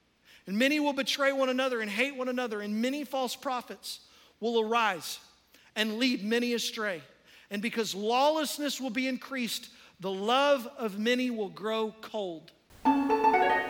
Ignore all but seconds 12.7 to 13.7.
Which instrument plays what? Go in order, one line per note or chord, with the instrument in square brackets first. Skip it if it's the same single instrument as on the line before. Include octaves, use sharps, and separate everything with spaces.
[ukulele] C#4 A5
A4 A5
A5
F#4 F#5
C#5
D#5